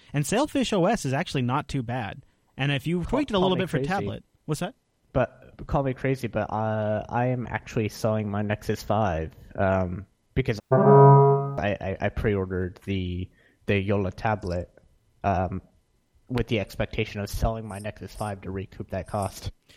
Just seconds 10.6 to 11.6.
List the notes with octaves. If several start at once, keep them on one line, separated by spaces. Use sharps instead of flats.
C3
G3
C#3